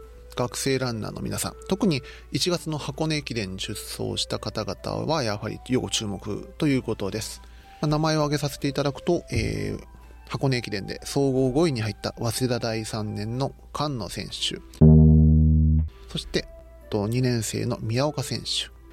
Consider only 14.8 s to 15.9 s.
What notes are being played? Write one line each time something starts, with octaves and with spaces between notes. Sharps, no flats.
D#2